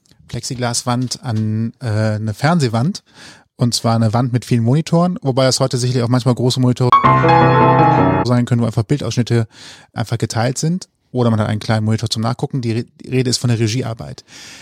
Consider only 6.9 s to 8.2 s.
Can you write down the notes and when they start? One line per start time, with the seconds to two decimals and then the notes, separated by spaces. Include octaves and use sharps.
6.92 C#6
7.04 C2 C6
7.23 E3
7.29 G#5
7.41 C2
7.54 A4
7.61 C2
7.79 D#3 G#5
7.97 F#2